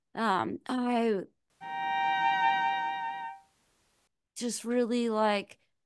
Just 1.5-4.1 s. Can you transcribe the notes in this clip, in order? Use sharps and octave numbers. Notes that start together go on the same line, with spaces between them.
G5 A#5